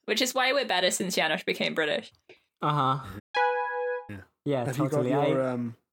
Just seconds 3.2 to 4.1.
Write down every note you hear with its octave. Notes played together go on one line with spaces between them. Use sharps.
B4 G#5